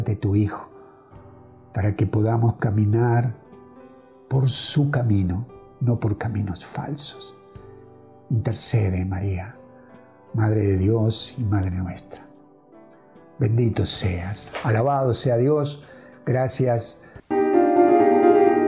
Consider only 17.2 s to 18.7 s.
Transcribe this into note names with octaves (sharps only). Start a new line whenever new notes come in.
D#4 G4
D4 F4
D4 F4
F4 G#4
D#4 G4
D#4 G4
F4 G#4
D#4 G4
D#4 G4